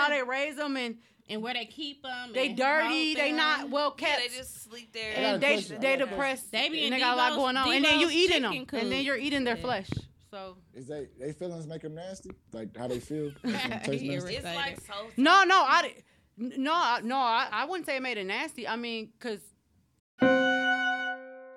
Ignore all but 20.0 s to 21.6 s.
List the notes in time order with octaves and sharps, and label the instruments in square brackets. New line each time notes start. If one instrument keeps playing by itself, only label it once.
[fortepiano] C4 [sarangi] F#5